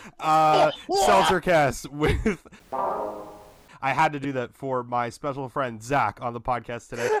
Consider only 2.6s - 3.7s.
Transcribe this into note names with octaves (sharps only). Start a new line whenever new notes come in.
C3
G3
F#2
G#3
G#2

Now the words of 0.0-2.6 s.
uh, Seltzercast with.